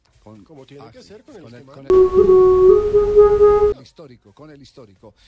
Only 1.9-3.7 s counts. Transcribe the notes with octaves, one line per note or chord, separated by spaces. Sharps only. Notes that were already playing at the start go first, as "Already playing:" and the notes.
Already playing: F#4
G#4
F#4
G#4
G#4
G#4
G#4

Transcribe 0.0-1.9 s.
Con, Como tiene que ser con el con manda.